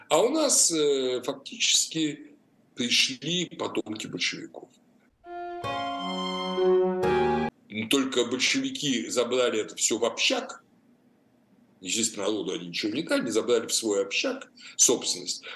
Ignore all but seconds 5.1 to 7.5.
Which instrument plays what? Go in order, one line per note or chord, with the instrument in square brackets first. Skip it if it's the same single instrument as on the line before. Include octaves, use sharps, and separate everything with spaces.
[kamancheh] F4
[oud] C#4 [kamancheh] F5 C6
[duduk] F#3 [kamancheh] C6
[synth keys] F#4
[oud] D#2 A#3 [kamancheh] G4 G#5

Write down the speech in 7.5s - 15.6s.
Только большевики забрали это все в общак, естественно, народу они ничего не дали, забрали в свой общак собственность.